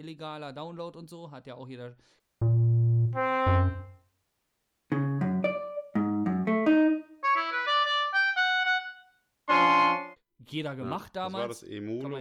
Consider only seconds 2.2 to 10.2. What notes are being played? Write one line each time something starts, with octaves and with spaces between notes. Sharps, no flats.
A#2
C4
F#2
C#3
F#2
D5
G#2
F#2
A3
D#4
C#5
E4
B4
D5
D5
G5
F#5
F#5
F3 C#4 D4 C6